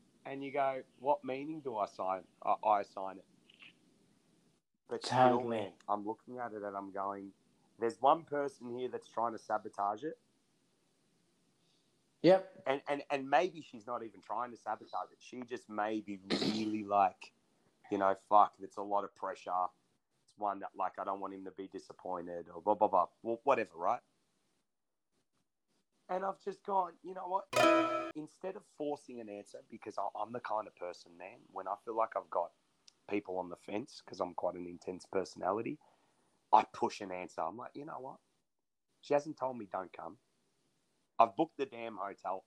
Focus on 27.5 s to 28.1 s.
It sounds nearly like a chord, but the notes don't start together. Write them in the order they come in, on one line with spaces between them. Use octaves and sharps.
B4 D#5 F4 E4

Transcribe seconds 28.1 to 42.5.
Instead of forcing an answer, because I'm the kind of person, man, when I feel like I've got people on the fence, because I'm quite an intense personality, I push an answer. I'm like, you know what? She hasn't told me don't come. I've booked the damn hotel.